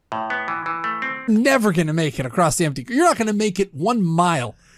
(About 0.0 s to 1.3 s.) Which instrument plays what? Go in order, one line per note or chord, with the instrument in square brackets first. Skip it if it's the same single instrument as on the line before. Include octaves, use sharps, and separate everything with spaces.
[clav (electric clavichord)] A2
B3
E3
E3
A3
C4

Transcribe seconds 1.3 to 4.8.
never going to make it across the empty. You're not going to make it one mile